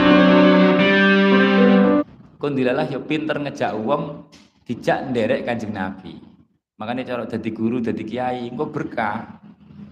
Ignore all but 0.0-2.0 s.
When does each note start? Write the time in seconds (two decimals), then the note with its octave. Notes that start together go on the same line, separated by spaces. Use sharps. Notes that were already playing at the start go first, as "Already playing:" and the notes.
Already playing: F#3 C4 D4
0.11 C4
0.28 D4
0.80 G3
1.32 C4
1.58 B3
1.84 D4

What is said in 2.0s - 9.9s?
Kondilalah ya pinter ngejak wong dijak nderek Kanjeng Nabi. Makanya cara jadi guru, jadi kiai, engko berkah.